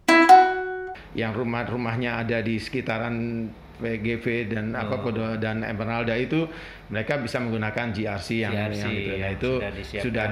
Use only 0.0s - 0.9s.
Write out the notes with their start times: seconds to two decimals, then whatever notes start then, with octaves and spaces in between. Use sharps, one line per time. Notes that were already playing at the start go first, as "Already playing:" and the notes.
0.08 E4
0.29 F#4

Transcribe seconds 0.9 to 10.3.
yang rumah-rumahnya ada di sekitaran PGV dan apa Oh. Podo dan Emeralda itu mereka bisa menggunakan GRC yang GRC yang itu. Nah, yang itu sudah disiapkan, sudah ya.